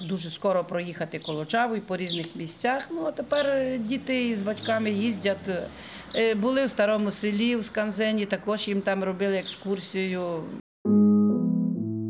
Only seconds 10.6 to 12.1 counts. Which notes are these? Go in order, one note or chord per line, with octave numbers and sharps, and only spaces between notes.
G#2 G#3 G#4
F3 G#3 B3
A2